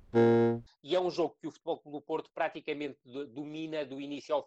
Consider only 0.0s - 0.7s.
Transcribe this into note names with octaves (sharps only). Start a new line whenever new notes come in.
A#2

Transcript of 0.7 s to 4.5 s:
E é um jogo que o Futebol Clube do Porto praticamente domina do início ao